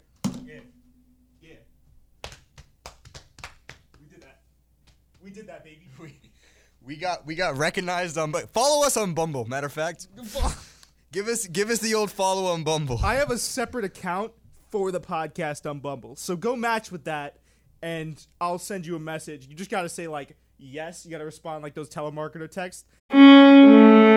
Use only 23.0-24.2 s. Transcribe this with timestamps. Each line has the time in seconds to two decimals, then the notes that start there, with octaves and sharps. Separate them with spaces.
23.13 C#4
23.67 A3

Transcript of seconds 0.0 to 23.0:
Come here. Yeah. Yeah. We did that. We did that, baby. We got we got recognized on but follow us on Bumble. Matter of fact, give us give us the old follow on Bumble. I have a separate account for the podcast on Bumble. So go match with that and I'll send you a message. You just got to say like yes, you got to respond like those telemarketer texts.